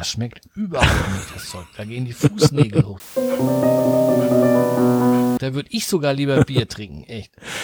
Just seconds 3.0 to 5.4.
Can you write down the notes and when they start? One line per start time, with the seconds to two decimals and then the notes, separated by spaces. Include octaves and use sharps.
3.16 B3 C5
3.32 C5
3.39 C3
3.47 D5
3.63 C3 D#5
3.78 D5
3.85 C3
3.93 D#5
4.08 B2 D5
4.19 D5
4.31 B2 D#5
4.42 D5
4.54 B3
4.77 B2
5.00 B3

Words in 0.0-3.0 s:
Das schmeckt überhaupt nicht, das Zeug. Da gehen die Fußnägel hoch.